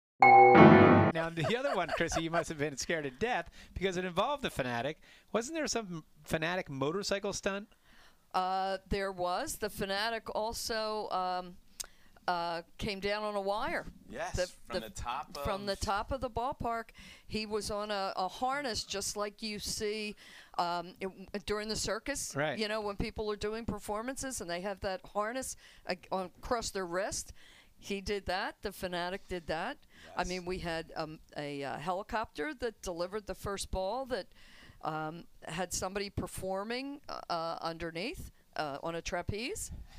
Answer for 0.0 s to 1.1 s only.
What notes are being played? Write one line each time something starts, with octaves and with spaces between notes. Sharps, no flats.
B2 G5
G1 F2 G#2 D3 E3 A3